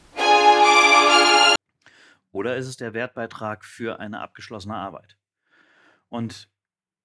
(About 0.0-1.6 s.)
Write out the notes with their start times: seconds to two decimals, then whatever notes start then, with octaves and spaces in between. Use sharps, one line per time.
0.16 D4 F4 G#4 G#5
0.63 D6
1.09 F6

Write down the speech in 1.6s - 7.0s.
Oder ist es der Wertbeitrag für eine abgeschlossene Arbeit? Und